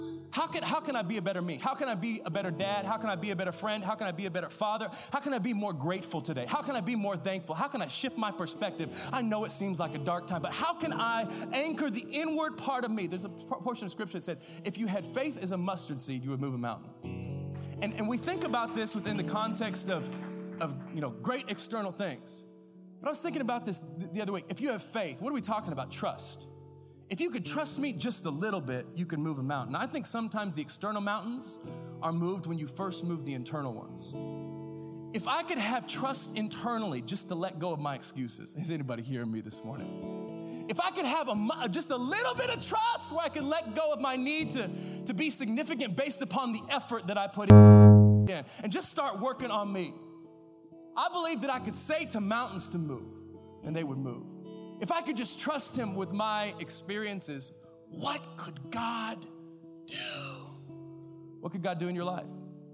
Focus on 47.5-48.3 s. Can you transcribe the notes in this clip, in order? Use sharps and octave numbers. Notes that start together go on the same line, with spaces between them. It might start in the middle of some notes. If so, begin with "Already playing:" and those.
Already playing: G#2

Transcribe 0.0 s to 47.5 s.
How can, how can I be a better me? How can I be a better dad? How can I be a better friend? How can I be a better father? How can I be more grateful today? How can I be more thankful? How can I shift my perspective? I know it seems like a dark time, but how can I anchor the inward part of me? There's a portion of scripture that said, if you had faith as a mustard seed, you would move a mountain. And, and we think about this within the context of, of you know, great external things. But I was thinking about this the other week. If you have faith, what are we talking about? Trust. If you could trust me just a little bit, you can move a mountain. I think sometimes the external mountains are moved when you first move the internal ones. If I could have trust internally just to let go of my excuses, is anybody hearing me this morning? If I could have a, just a little bit of trust where I could let go of my need to, to be significant based upon the effort that I put